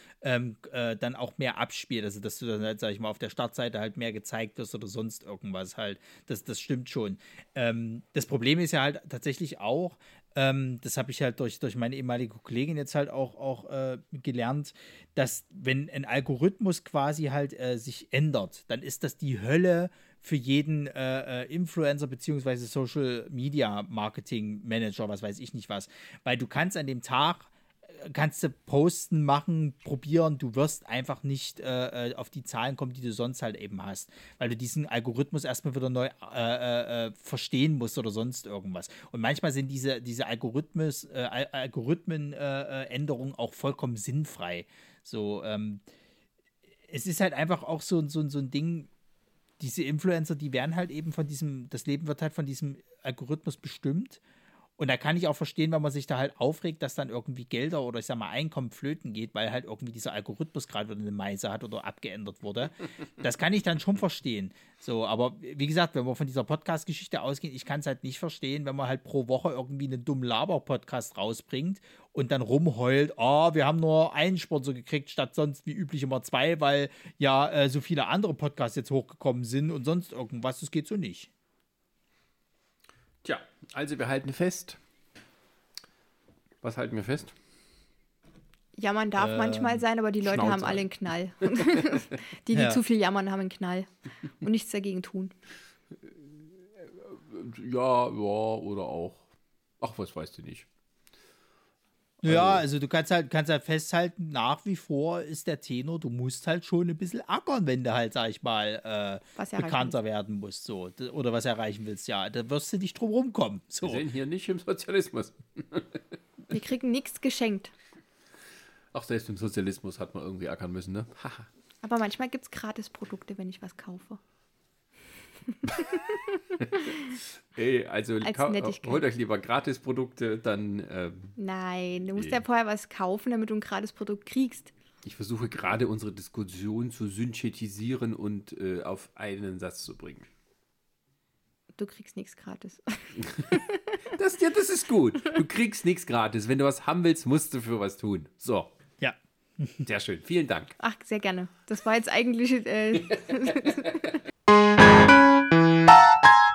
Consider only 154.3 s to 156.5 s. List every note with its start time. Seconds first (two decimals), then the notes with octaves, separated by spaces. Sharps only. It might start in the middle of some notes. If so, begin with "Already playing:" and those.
154.48 G#3 G#4 C6
154.78 G#1 F2 G#3 B5 G#6
155.08 C#4 B5 F#6 D7
155.51 E3
155.88 F5 F#5 A5 A#5 E6
156.23 G#5 A#5 C6 G#6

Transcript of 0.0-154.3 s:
ähm, äh, dann auch mehr abspielt. Also dass du dann halt, sag ich mal, auf der Startseite halt mehr gezeigt wirst oder sonst irgendwas halt. Das, das stimmt schon. Ähm, das Problem ist ja halt tatsächlich auch, ähm, das habe ich halt durch, durch meine ehemalige Kollegin jetzt halt auch, auch äh, gelernt, dass wenn ein Algorithmus quasi halt äh, sich ändert, dann ist das die Hölle für jeden äh, äh, Influencer beziehungsweise Social Media Marketing Manager, was weiß ich nicht was. Weil du kannst an dem Tag kannst du posten, machen, probieren, du wirst einfach nicht äh, äh, auf die Zahlen kommen, die du sonst halt eben hast, weil du diesen Algorithmus erstmal wieder neu äh, äh, verstehen musst oder sonst irgendwas. Und manchmal sind diese, diese Algorithmus, äh, Al- Algorithmenänderungen äh, Änderungen auch vollkommen sinnfrei. So, ähm, es ist halt einfach auch so, so, so ein Ding, diese Influencer, die werden halt eben von diesem, das Leben wird halt von diesem Algorithmus bestimmt. Und da kann ich auch verstehen, wenn man sich da halt aufregt, dass dann irgendwie Gelder oder ich sag mal Einkommen flöten geht, weil halt irgendwie dieser Algorithmus gerade eine Meise hat oder abgeändert wurde. Das kann ich dann schon verstehen. So, aber wie gesagt, wenn wir von dieser Podcast-Geschichte ausgehen, ich kann es halt nicht verstehen, wenn man halt pro Woche irgendwie einen dummen Laber-Podcast rausbringt und dann rumheult, oh, wir haben nur einen Sponsor gekriegt, statt sonst wie üblich immer zwei, weil ja äh, so viele andere Podcasts jetzt hochgekommen sind und sonst irgendwas. Das geht so nicht. Tja, also wir halten fest. Was halten wir fest? Jammern darf manchmal sein, aber die Leute Schnauze. haben alle einen Knall. die, die Ja. zu viel jammern, haben einen Knall und nichts dagegen tun. Ja, ja, oder auch. Ach, was weißt du nicht. Ja, also du kannst halt, kannst halt festhalten, nach wie vor ist der Tenor, du musst halt schon ein bisschen ackern, wenn du halt, sag ich mal, äh, bekannter werden musst, so. Oder was erreichen willst, ja. Da wirst du nicht drum rumkommen. So. Wir sind hier nicht im Sozialismus. Wir kriegen nichts geschenkt. Auch selbst im Sozialismus hat man irgendwie ackern müssen, ne? Haha. Aber manchmal gibt es Gratisprodukte, wenn ich was kaufe. Ey, also Als holt euch lieber Gratisprodukte, dann ähm, Nein, du musst Nee. ja vorher was kaufen, damit du ein Gratisprodukt kriegst. ich versuche gerade unsere Diskussion zu synthetisieren und äh, auf einen Satz zu bringen. Du kriegst nichts gratis. Das, ja, das ist gut. Du kriegst nichts gratis. Wenn du was haben willst, musst du für was tun. So, Ja. sehr schön. Vielen Dank. Ach, sehr gerne. Das war jetzt eigentlich. Äh,